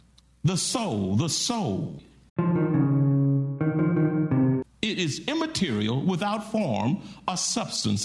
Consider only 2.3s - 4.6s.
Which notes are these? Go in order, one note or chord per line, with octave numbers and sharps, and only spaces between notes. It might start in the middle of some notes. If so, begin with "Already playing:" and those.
F3
D#3
C#3
D#3
F3
D#3
C3